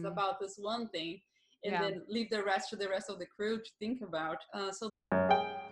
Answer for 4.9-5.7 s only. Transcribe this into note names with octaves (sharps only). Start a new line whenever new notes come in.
F#2
G#4 G5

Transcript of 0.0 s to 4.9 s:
it's about this one thing and yeah. then leave the rest to the rest of the crew to think about uh, so